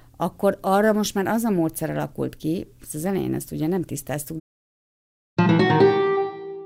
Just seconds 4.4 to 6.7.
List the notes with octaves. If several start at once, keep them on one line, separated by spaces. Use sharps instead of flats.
F3
E3
F#4
D#3
G4